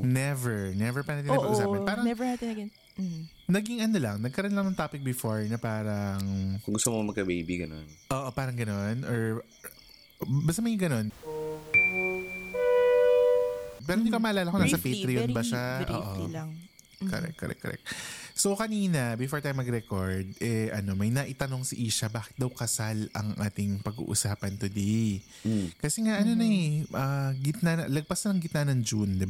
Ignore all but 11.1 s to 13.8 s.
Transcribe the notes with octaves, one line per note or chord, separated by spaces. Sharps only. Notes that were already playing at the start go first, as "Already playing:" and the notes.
D#3 A#4
F#3 D7
B4 D5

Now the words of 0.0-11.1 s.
Never. Never pa natin Oo, napag-usapan. Parang never natin again. Mm. naging ano lang, nagkaroon lang ng topic before na parang, Kung gusto mo magka-baby, ganun. oo, parang ganon. Or, basta may ganon.